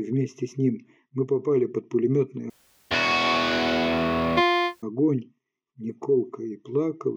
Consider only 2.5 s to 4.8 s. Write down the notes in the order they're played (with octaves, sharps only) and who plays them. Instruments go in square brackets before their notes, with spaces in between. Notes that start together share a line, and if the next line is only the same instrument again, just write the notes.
[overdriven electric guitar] E2 F#4
[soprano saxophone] F4